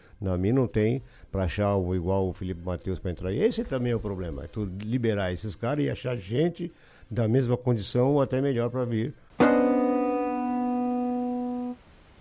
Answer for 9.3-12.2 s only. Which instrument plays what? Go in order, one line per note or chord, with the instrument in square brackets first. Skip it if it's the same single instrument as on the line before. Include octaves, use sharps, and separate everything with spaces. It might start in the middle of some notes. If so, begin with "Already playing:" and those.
[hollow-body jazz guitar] B3 C#4 D4 B4 C5 D#5